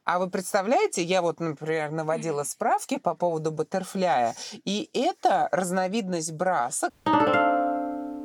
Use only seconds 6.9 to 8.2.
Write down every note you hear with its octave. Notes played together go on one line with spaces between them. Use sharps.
D#4
D4
A4
C4
F5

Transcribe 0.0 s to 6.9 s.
А вы представляете, я вот, например, наводила справки по поводу баттерфляя, и это разновидность браса,